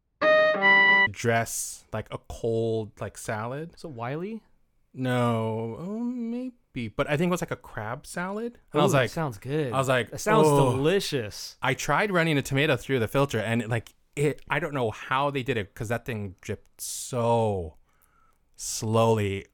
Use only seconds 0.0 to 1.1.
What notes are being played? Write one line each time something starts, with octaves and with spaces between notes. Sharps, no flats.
D#5
G3 B5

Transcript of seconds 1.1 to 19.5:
dress like a cold like salad. So Wylie? No, oh, maybe, but I think it was like a crab salad. And I was like, sounds good. I was like, that sounds "Oh." delicious. I tried running a tomato through the filter, and like it, I don't know how they did it because that thing dripped so slowly.